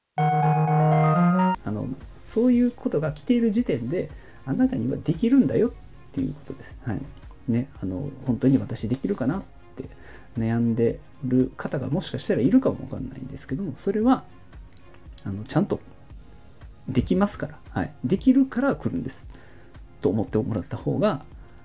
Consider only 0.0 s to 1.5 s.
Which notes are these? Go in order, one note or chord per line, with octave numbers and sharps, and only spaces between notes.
D#3 F#5
D#3
D#3 G#5
D#3
D#3 F#5
D#5
F5
D#6
F3 F6
F#3
A#5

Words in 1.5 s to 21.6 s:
あの、そういうことが来ている時点で、あなたにはできるんだよっていうことです。はい。ね、あの、本当に私できるかなって悩んでる方がもしかしたらいるかもわかんないんですけども、それは、あの、ちゃんとできますから、はい。できるから来るんです。と思ってもらった方が